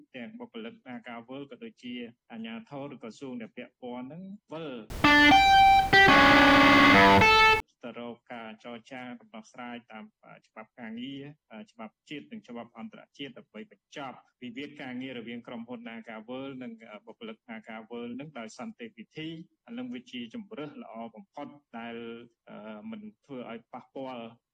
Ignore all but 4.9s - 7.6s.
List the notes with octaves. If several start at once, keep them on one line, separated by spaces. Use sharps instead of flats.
D4
G5
G4
C#4 D4
G2
A4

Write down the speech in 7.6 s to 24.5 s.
ទៅរកការចរចាដំណោះស្រាយតាមច្បាប់ការងារ ច្បាប់ជាតិនិងច្បាប់អន្តរជាតិដើម្បីបញ្ចប់វិវាទការងាររវាងក្រុមហ៊ុន Nagavel និង បុគ្គលិក Nagavel នឹងដោយសន្តិវិធី អានឹងវាជាជំរើសល្អបំផុតដែលមិនធ្វើឲ្យប៉ះពាល់